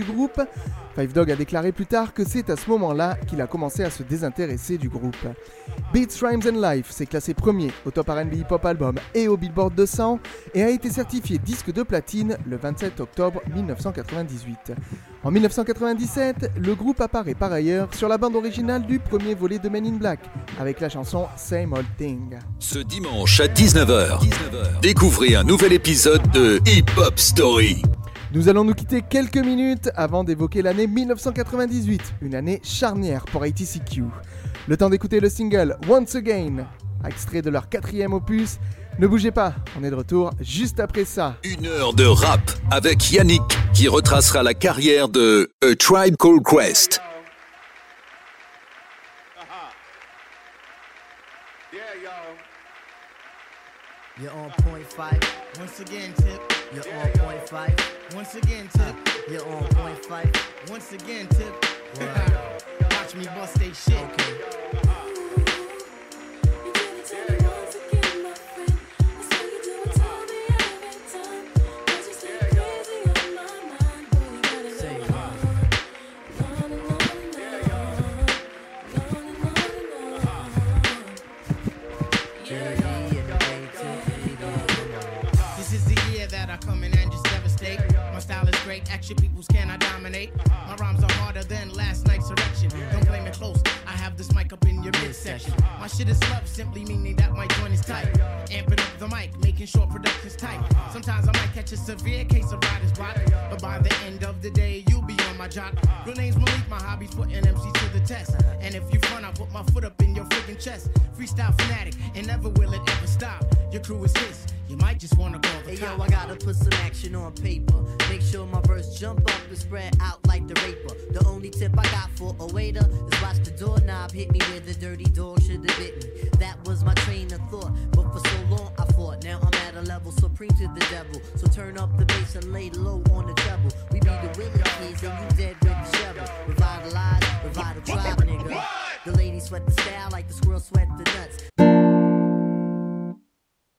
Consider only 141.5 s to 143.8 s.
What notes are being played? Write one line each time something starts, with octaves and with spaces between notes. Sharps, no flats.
F3 A#3 D4